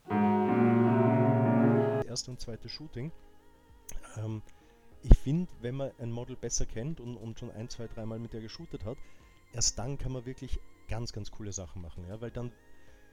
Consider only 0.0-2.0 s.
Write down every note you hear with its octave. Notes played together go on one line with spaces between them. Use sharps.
G#2 F#4
A#2
C3
C#3
C3
A#2
C#3
C3 G#4